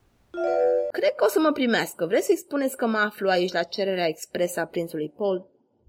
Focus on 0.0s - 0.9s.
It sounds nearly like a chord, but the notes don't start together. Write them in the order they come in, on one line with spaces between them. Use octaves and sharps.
F4 E5 F#5 D5 B4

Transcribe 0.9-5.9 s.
Cred că o să mă primească. Vreți să-i spuneți că mă aflu aici la cererea expresă a prințului Paul?